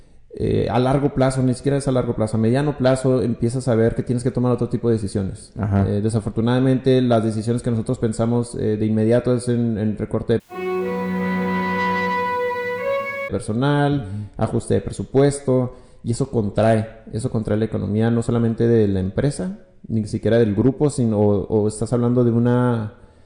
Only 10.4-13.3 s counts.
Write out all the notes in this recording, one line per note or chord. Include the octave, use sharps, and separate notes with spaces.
F#2 F#3 B3 F#4
B4
B4
B4
C#5